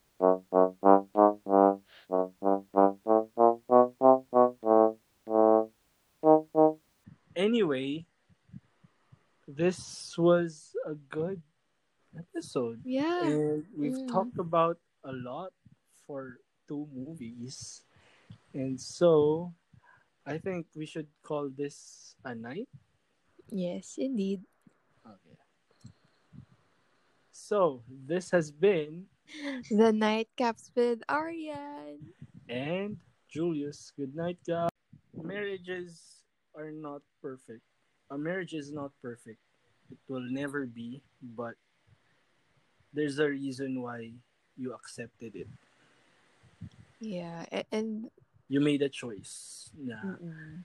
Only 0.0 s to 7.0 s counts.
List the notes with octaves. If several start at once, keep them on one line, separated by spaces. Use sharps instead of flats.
F#2
F#2
G2
G#2
G2
F#2
G2
G2
A2
A#2
B2
C3
B2
A2
A2
D#3
D#3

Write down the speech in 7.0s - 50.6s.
Anyway, this was a good episode. Yeah. And we've Mm. talked about a lot for two movies. And so, I think we should call this a night. Yes, indeed. Okay. So, this has been The Nightcaps with Arian. and Julius. Good night, guys. Marriages are not perfect. A marriage is not perfect. It will never be, but there's a reason why you accepted it. Yeah. And, You made a choice. Na